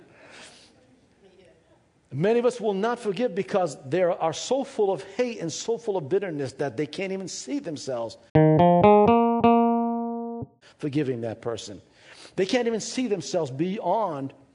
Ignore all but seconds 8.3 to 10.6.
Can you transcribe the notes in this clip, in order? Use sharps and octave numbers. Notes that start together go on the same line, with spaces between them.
D#3
F3
G#3
A#3
A#3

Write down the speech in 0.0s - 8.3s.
Many of us will not forgive because they are so full of hate and so full of bitterness that they can't even see themselves